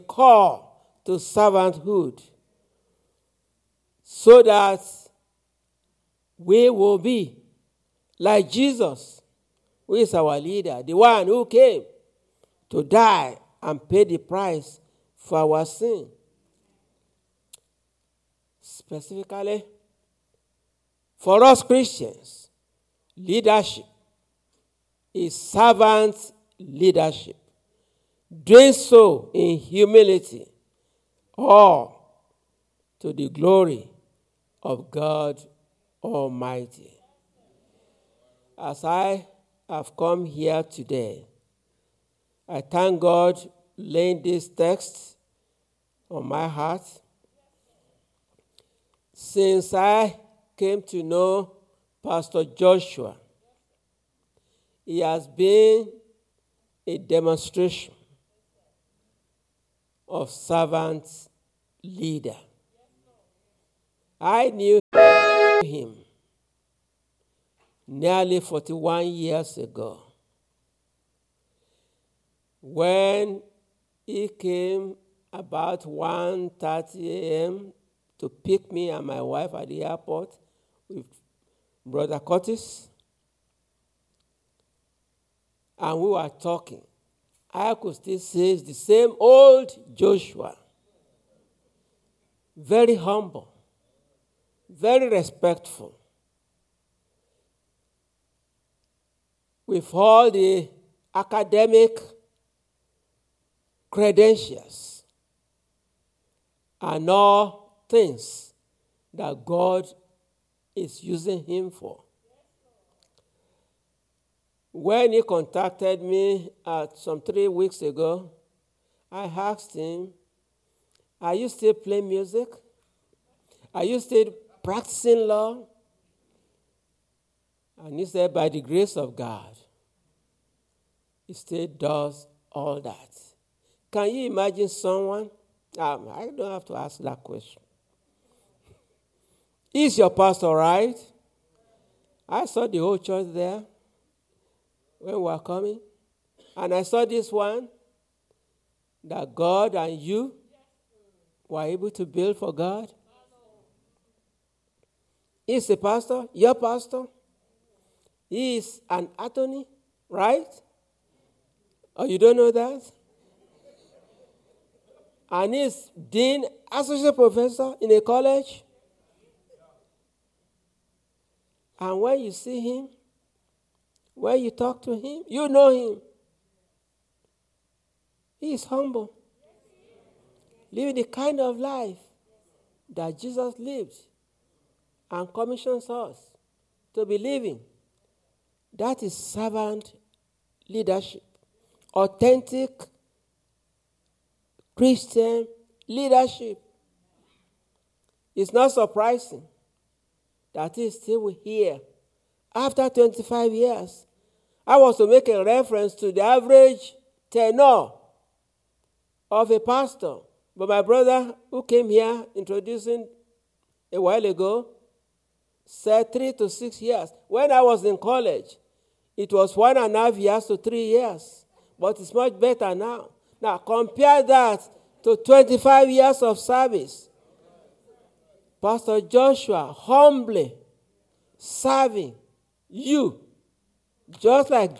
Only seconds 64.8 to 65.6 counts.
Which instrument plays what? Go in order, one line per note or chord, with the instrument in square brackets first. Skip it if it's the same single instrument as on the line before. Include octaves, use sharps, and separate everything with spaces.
[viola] G#4 [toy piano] B4 E5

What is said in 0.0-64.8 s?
call to servanthood, so that we will be like Jesus, who is our leader, the one who came to die and pay the price for our sin. Specifically, for us Christians, leadership is servant leadership. Doing so in humility, or to the glory of God Almighty. As I have come here today, I thank God laying this text on my heart. Since I came to know Pastor Joshua, he has been a demonstration of servants leader. I knew